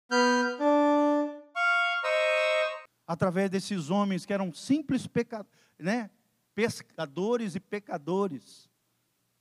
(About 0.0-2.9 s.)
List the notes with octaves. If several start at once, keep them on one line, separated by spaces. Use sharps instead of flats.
B3 F6 G6
D4
F5 C#6
C5 D#5 A#5 C#6 E6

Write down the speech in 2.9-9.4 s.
através desses homens que eram simples peca, né, pescadores e pecadores,